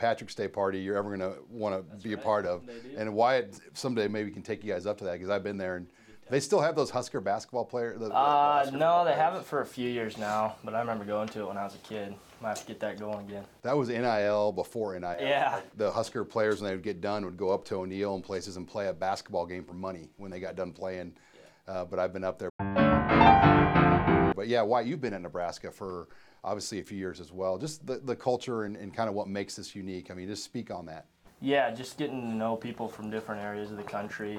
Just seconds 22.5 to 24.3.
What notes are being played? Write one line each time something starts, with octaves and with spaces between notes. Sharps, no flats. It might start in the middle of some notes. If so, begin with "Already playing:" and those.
G2
D3 A3 C#4
E1
D2 C#3 E3 A#3
A5
G1 G5
G2 D3 F3
F1
F2 D3 F3
G1
F2 E3 G3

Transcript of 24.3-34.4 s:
But yeah, Wyatt you've been in Nebraska for obviously a few years as well. Just the, the culture and, and kind of what makes this unique. I mean, just speak on that. Yeah, just getting to know people from different areas of the country.